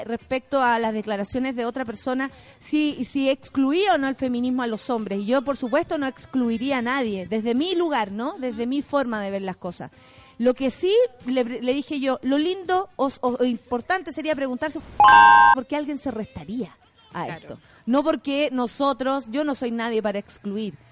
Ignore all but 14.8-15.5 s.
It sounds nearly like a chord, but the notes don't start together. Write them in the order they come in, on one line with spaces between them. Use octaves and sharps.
G#5 C6 G6 A#5